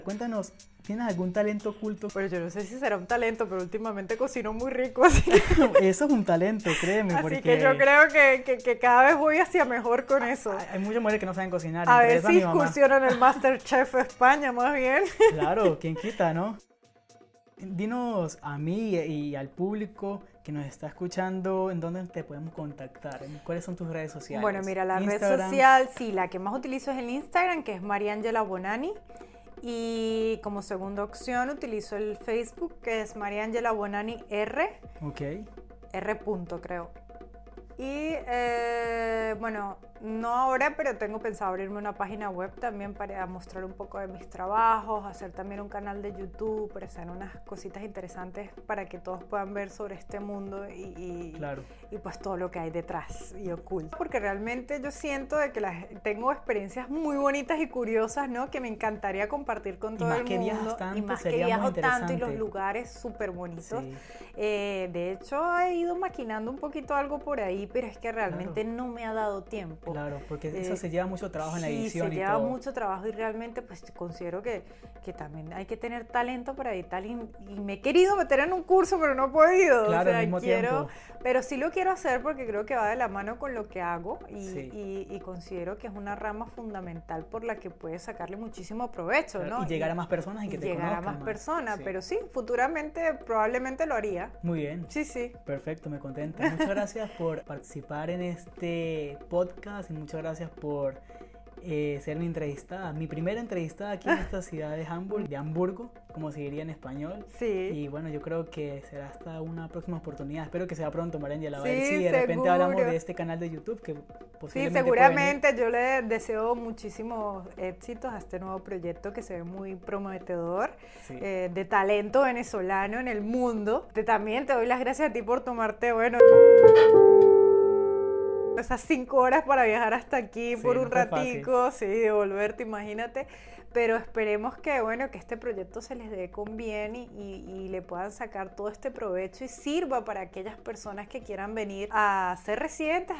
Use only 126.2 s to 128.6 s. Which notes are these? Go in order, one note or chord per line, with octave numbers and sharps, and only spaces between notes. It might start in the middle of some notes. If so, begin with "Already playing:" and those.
Already playing: A#4 C5
A#4
A4
G4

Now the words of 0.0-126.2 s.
cuéntanos, ¿tienes algún talento oculto? Pues yo no sé si será un talento, pero últimamente cocino muy rico, así Eso es un talento, créeme, así que yo creo que, que, cada vez voy hacia mejor con eso. Hay, muchas mujeres que no saben cocinar. A ver si incursionan en el Masterchef España, más bien. Claro, quién quita, ¿no? Dinos a mí y al público que nos está escuchando, ¿en dónde te podemos contactar? ¿Cuáles son tus redes sociales? Bueno, mira, la red social, sí, la que más utilizo es el Instagram, que es Mariangela Bonani. Y como segunda opción utilizo el Facebook, que es Mariangela Bonani R. Ok. R. Punto, creo. Y eh, bueno, no ahora, pero tengo pensado abrirme una página web también para mostrar un poco de mis trabajos, hacer también un canal de YouTube, para hacer unas cositas interesantes para que todos puedan ver sobre este mundo y, claro. y pues todo lo que hay detrás y oculto. Porque realmente yo siento de que las, tengo experiencias muy bonitas y curiosas, ¿no? Que me encantaría compartir con todo el mundo. Tanto, y más que viajo tanto y los lugares súper bonitos. Eh, de hecho, he ido maquinando un poquito algo por ahí, pero es que realmente no me ha dado tiempo. Claro, porque eso eh, se lleva mucho trabajo en la edición. Se lleva mucho trabajo y realmente pues considero que, que, también hay que tener talento para editar y, me he querido meter en un curso pero no he podido. Claro, o sea, mismo quiero, Pero sí lo quiero hacer porque creo que va de la mano con lo que hago y, y, considero que es una rama fundamental por la que puedes sacarle muchísimo provecho, ¿no? Y llegar a más personas y que te llegar a más, personas, pero sí, futuramente probablemente lo haría. Muy bien. Sí, sí. Perfecto, me contenta. Muchas gracias por participar en este podcast y muchas gracias por eh, ser mi entrevistada. Mi primera entrevistada aquí en esta ciudad de Hamburg, de Hamburgo, como se diría en español. Sí. Y bueno, yo creo que será hasta una próxima oportunidad. Espero que sea pronto, Marangela. A ver si de repente hablamos de este canal de YouTube que Sí, seguramente yo le deseo muchísimos éxitos a este nuevo proyecto que se ve muy prometedor, eh, de talento venezolano en el mundo. Te, también te doy las gracias a ti por tomarte, bueno,